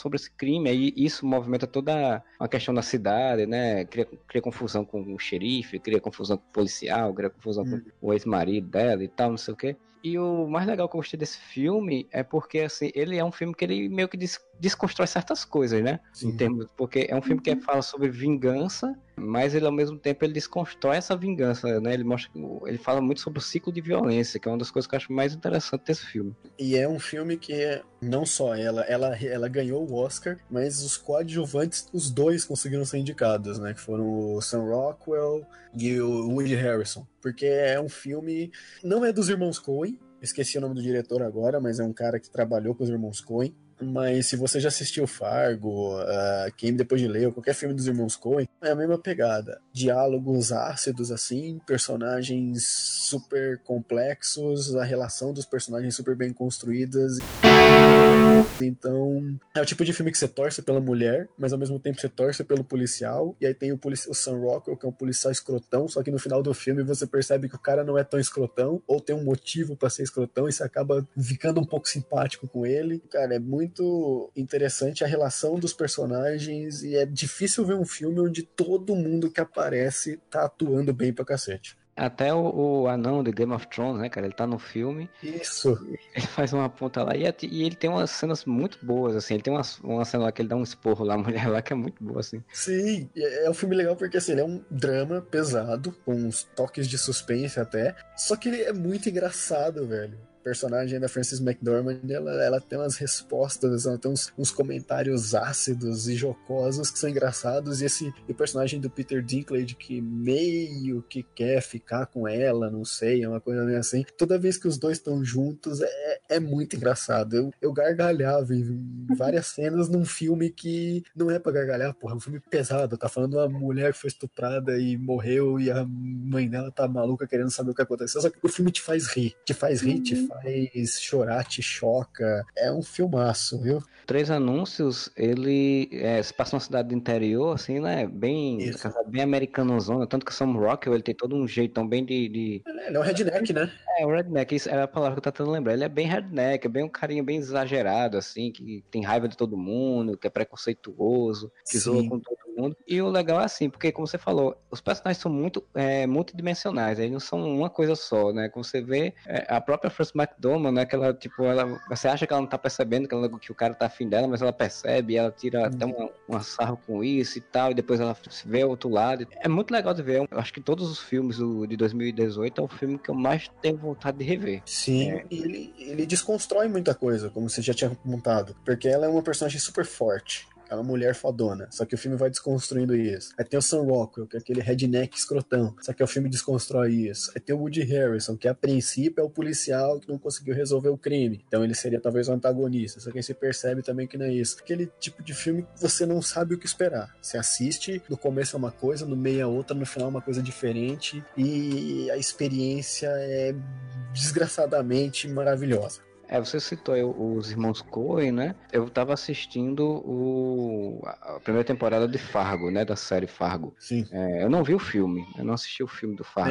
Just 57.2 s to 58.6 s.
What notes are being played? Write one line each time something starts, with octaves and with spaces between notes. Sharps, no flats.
A3 F#4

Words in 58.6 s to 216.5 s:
Então, é o tipo de filme que você torce pela mulher, mas ao mesmo tempo você torce pelo policial. E aí tem o, o Sam Rockwell, que é um policial escrotão, só que no final do filme você percebe que o cara não é tão escrotão, ou tem um motivo pra ser escrotão, e você acaba ficando um pouco simpático com ele. Cara, é muito interessante a relação dos personagens, e é difícil ver um filme onde todo mundo que aparece tá atuando bem pra cacete. Até o, o anão de Game of Thrones, né, cara? Ele tá no filme, Isso. ele faz uma ponta lá e, a- e ele tem umas cenas muito boas, assim. Ele tem uma, uma cena lá que ele dá um esporro lá, a mulher lá, que é muito boa, assim. Sim, é é um filme legal porque assim, ele é um drama pesado, com uns toques de suspense até. Só que ele é muito engraçado, velho. Personagem da Frances McDormand, ela, ela tem umas respostas, ela tem uns, uns comentários ácidos e jocosos que são engraçados, e esse e o personagem do Peter Dinklage que meio que quer ficar com ela, não sei, é uma coisa meio assim. Toda vez que os dois estão juntos, é, é muito engraçado. Eu, eu gargalhava em várias cenas num filme que não é pra gargalhar, porra, é um filme pesado, tá falando de uma mulher que foi estuprada e morreu e a mãe dela tá maluca querendo saber o que aconteceu, só que o filme te faz rir, te faz rir, uhum. te faz chorar, te choca, é um filmaço, viu? Três Anúncios, ele é, se passa numa cidade do interior, assim, né, bem, bem americanozona, tanto que Sam Rockwell, ele tem todo um jeitão bem de... de... Ele é um redneck, né? É, o redneck, isso era a palavra que eu tô tentando lembrar, ele é bem redneck, é bem um carinha bem exagerado, assim, que tem raiva de todo mundo, que é preconceituoso, que Sim. zoa com todo mundo. E o legal é assim, porque como você falou, os personagens são muito é, multidimensionais, eles não são uma coisa só, né? Como você vê, é, a própria Frances McDormand, né? Que ela, tipo, ela, você acha que ela não tá percebendo que, ela, que o cara tá afim dela, mas ela percebe, ela tira uhum. até uma, uma sarro com isso e tal, e depois ela vê o outro lado. É muito legal de ver. Eu acho que todos os filmes do, de 2018 é o filme que eu mais tenho vontade de rever. Sim, é. ele, ele desconstrói muita coisa, como você já tinha montado, porque ela é uma personagem super forte. Uma mulher fodona. Só que o filme vai desconstruindo isso. Aí tem o Sam Rockwell, que é aquele redneck escrotão. Só que o filme desconstrói isso. Aí tem o Woody Harrison, que a princípio é o policial que não conseguiu resolver o crime. Então ele seria talvez o antagonista. Só que aí você percebe também que não é isso. Aquele tipo de filme que você não sabe o que esperar. Você assiste, no começo é uma coisa, no meio é outra, no final é uma coisa diferente. E a experiência é desgraçadamente maravilhosa. É, você citou os irmãos Coen, né? Eu tava assistindo o, a primeira temporada de Fargo, né? Da série Fargo. Sim. É, eu não vi o filme, eu não assisti o filme do Fargo.